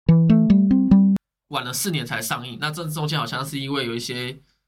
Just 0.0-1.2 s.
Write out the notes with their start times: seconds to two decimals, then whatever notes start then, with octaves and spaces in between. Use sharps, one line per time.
0.09 E3
0.29 A3
0.50 G3
0.71 C4
0.91 G3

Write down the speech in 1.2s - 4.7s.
晚了四年才上映，那这中间好像是因为有一些